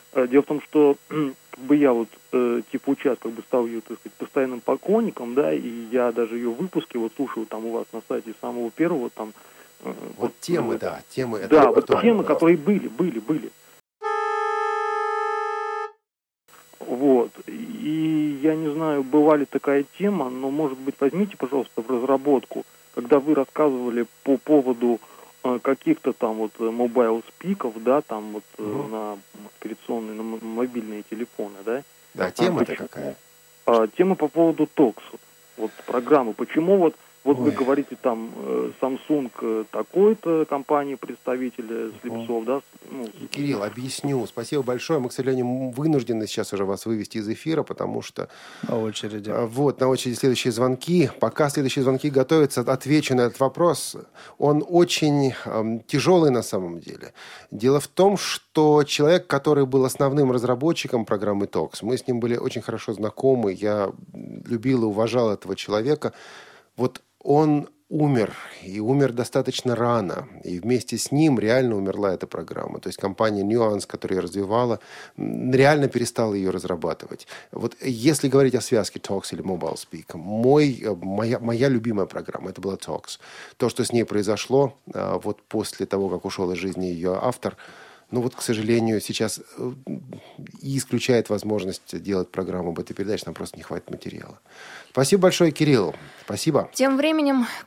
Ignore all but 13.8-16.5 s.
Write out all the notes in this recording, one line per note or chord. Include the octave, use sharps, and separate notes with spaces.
G#4 A4